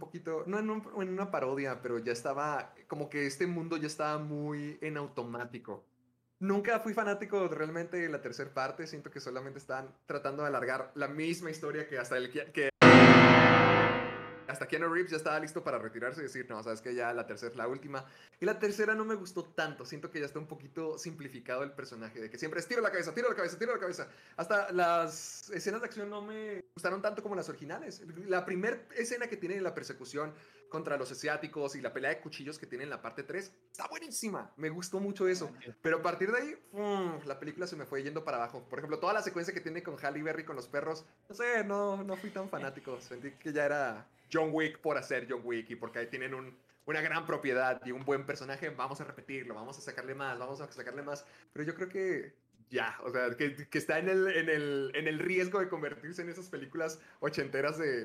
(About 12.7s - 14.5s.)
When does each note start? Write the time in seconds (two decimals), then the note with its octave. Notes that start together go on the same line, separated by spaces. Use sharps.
12.82 A1 C3 D#3 B3 F4 D#5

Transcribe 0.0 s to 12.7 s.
poquito, no en, un- en una parodia, pero ya estaba, como que este mundo ya estaba muy en automático. Nunca fui fanático realmente de la tercera parte. Siento que solamente están tratando de alargar la misma historia que hasta, el, que